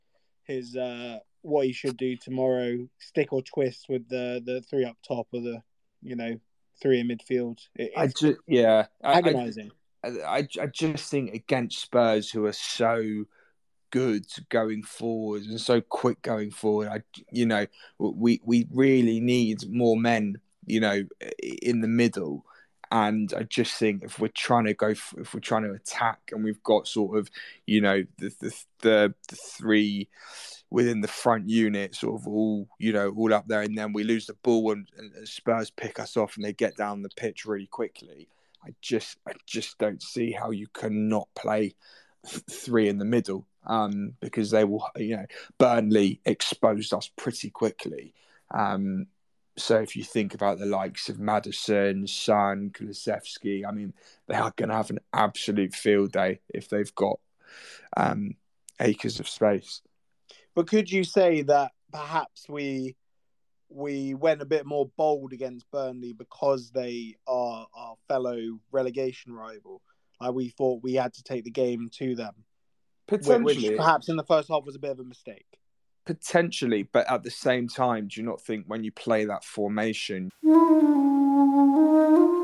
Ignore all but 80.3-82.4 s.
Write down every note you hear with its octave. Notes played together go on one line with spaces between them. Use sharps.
D#4
E4
D#4
D4
C#4
D#4
F4